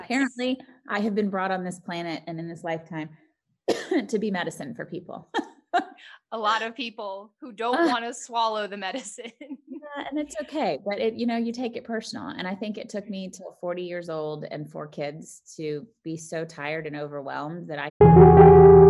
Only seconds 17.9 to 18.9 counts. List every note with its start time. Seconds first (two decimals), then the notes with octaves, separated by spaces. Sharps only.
18.00 E2 C3 E3 G#4
18.16 F#4
18.20 G4
18.37 G4
18.41 G#4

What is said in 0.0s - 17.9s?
apparently i have been brought on this planet and in this lifetime to be medicine for people a lot of people who don't uh, want to swallow the medicine yeah, and it's okay but it you know you take it personal and i think it took me till 40 years old and four kids to be so tired and overwhelmed that i